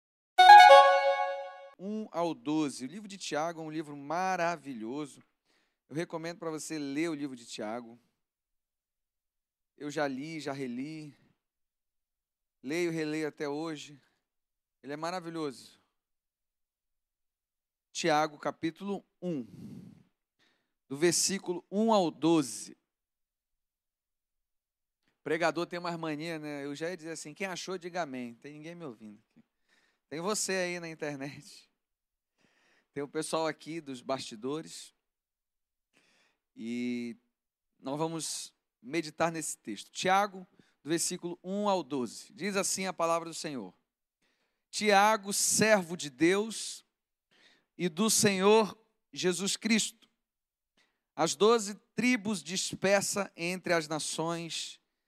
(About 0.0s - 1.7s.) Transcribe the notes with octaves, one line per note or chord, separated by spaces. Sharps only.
F#5
G#5
F#5
C#5